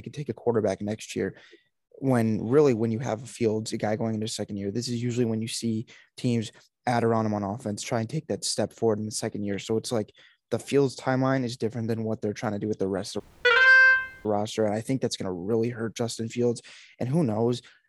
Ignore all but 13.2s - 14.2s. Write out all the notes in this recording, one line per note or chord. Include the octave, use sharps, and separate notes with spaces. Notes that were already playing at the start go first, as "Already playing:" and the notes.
B4
A#4
C5